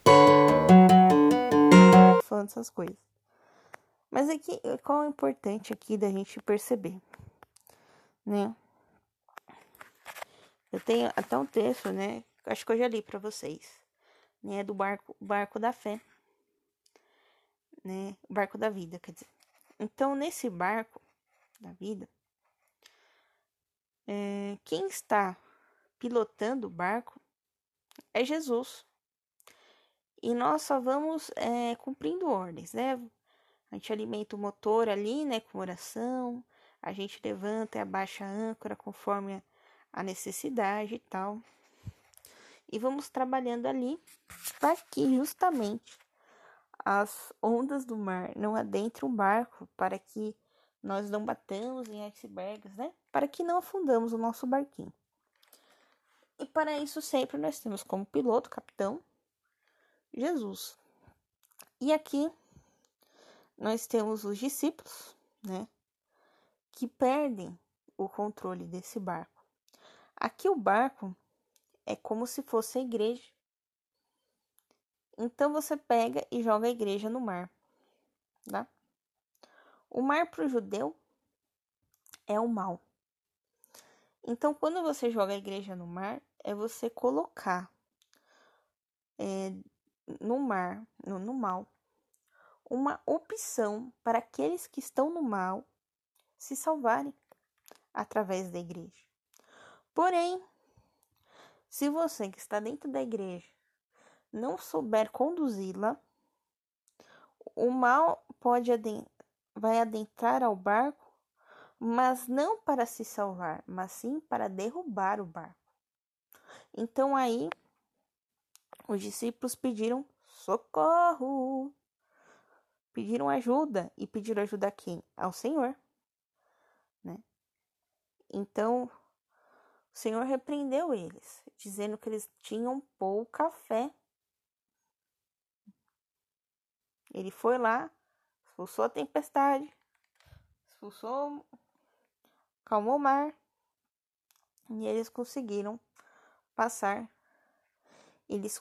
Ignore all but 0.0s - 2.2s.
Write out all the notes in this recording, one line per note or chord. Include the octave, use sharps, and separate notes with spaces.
D3 B4 C#5
D3
D#2
F#3
F#3
D3
B3
D3
F#3 A#4 C5
F#3